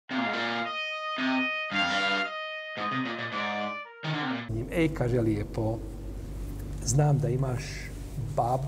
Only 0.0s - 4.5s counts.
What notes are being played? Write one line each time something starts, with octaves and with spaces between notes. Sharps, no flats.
C3 F5
A#2
G#2
A#2
D#5
C3 D#5
G2 F5
F2
G2
D#5
G#2 D#5
C3
A#2
A#2
G#2 D5
A#4
D#3
D3
C3
A#2